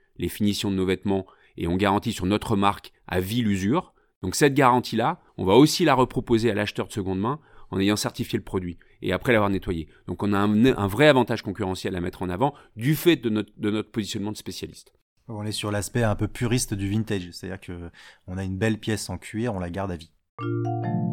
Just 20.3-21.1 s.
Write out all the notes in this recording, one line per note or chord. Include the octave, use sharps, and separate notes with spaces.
A#2 D4 F4
F5 F#5
C3 D#3 F3 F#3 A3